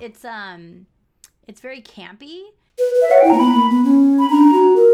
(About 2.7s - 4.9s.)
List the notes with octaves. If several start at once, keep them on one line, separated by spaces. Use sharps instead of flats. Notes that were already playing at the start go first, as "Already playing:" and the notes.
B4
B4
E5
C#5 F#5
E4 G5
A#3 A#5
B3 B5
A#3
B3
C#4
B5
D4 A#5
F#4
A#4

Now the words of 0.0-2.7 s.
it's um, it's very campy,